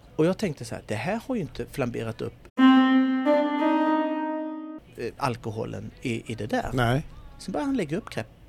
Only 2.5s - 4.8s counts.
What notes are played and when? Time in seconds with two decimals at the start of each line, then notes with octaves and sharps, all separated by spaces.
2.59 C4
3.26 D4
3.59 D#4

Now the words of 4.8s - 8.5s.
eh, alkoholen i, i det där. Nej. Sen började han lägga upp krep,